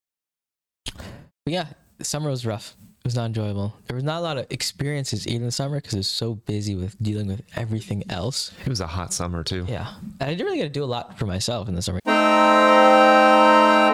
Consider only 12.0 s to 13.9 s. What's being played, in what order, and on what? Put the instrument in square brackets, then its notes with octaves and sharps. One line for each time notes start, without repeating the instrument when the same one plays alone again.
[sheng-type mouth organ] A3 C4 D#4 C5 G5 A#5